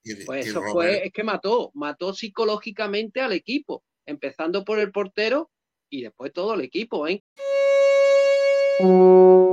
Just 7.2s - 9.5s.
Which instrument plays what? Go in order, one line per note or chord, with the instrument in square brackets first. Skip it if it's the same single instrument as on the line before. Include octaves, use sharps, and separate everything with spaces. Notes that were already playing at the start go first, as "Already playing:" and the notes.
[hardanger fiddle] C#5
[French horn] F#3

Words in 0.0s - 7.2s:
Pues eso fue, es que mató, mató psicológicamente al equipo, empezando por el portero y después todo el equipo, ¿eh?